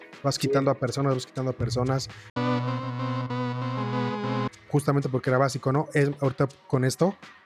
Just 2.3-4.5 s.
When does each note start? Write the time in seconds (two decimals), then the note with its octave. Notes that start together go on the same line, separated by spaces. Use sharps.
2.36 B2 B3 D4
2.68 C4
2.83 B2
2.99 C4
3.30 B2 B3
3.61 C4
3.77 G#3
3.93 B3
4.23 B2 C4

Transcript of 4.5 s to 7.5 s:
justamente porque era básico, ¿no? Es, ahorita con esto,